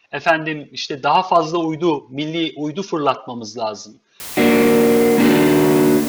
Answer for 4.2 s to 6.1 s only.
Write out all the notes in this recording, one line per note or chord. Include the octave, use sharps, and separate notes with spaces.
A#3 D4 F#4
A#3 D4 F#4